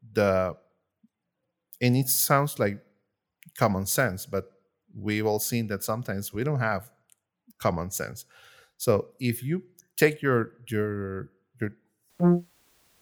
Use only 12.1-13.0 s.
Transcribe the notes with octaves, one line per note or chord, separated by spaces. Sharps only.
F3